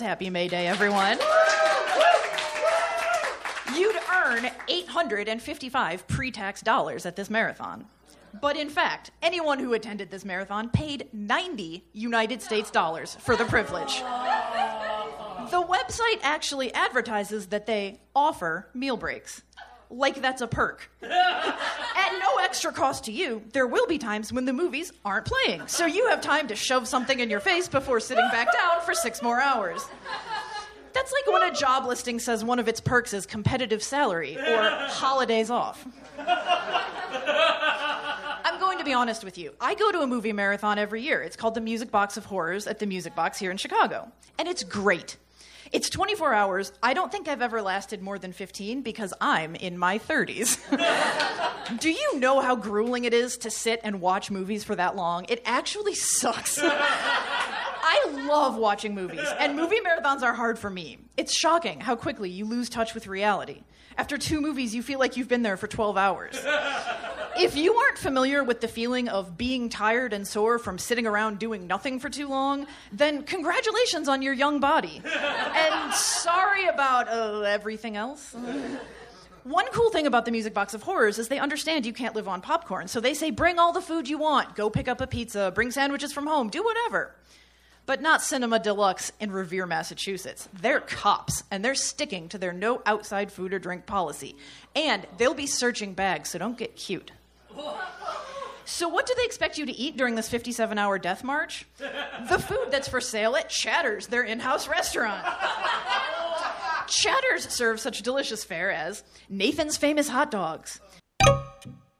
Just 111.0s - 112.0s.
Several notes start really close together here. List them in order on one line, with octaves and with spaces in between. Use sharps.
G5 D#6 C#5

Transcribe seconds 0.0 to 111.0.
Happy May Day, everyone. Earn 855 pre tax dollars at this marathon. But in fact, anyone who attended this marathon paid 90 United States dollars for the privilege. The website actually advertises that they offer meal breaks. Like that's a perk. At no extra cost to you, there will be times when the movies aren't playing. So you have time to shove something in your face before sitting back down for six more hours. That's like when a job listing says one of its perks is competitive salary or holidays off. I'm going to be honest with you. I go to a movie marathon every year. It's called the Music Box of Horrors at the Music Box here in Chicago. And it's great. It's 24 hours. I don't think I've ever lasted more than 15 because I'm in my 30s. Do you know how grueling it is to sit and watch movies for that long? It actually sucks. I love watching movies, and movie marathons are hard for me. It's shocking how quickly you lose touch with reality. After two movies, you feel like you've been there for 12 hours. If you aren't familiar with the feeling of being tired and sore from sitting around doing nothing for too long, then congratulations on your young body. And sorry about uh, everything else. One cool thing about the Music Box of Horrors is they understand you can't live on popcorn. So they say, bring all the food you want. Go pick up a pizza, bring sandwiches from home, do whatever. But not Cinema Deluxe in Revere, Massachusetts. They're cops, and they're sticking to their no outside food or drink policy. And they'll be searching bags, so don't get cute. So, what do they expect you to eat during this 57 hour death march? The food that's for sale at Chatters, their in house restaurant. Chatters serves such delicious fare as Nathan's Famous Hot Dogs,